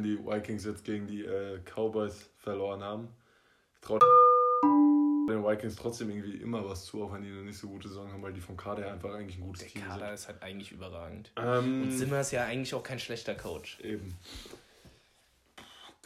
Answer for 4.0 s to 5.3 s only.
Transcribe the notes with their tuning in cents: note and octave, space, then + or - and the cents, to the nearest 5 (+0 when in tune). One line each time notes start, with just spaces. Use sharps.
B4 +0 D#6 -45
D4 +0 B5 +0